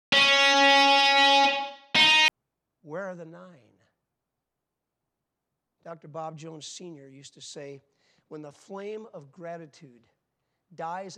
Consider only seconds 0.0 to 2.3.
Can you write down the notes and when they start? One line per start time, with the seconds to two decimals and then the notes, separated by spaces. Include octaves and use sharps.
0.13 C#4
1.96 D#4